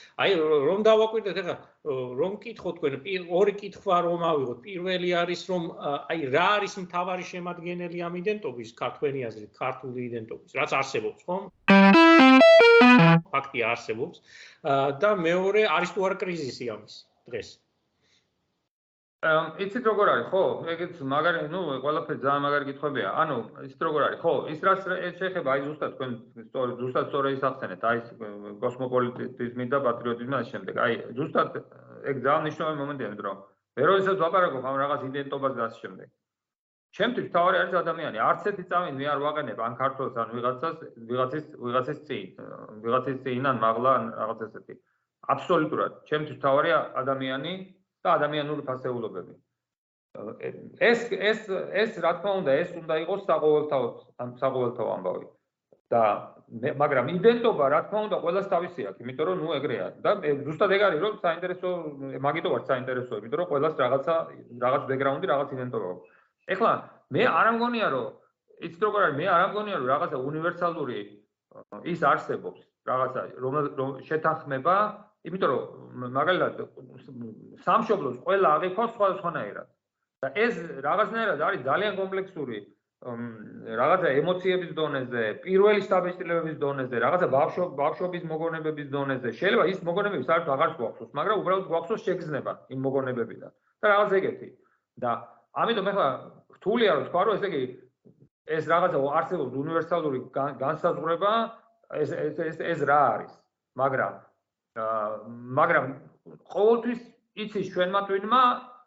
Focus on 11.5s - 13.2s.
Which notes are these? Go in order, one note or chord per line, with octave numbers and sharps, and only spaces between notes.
G3
E4
C4
E5
A#4
B3
E3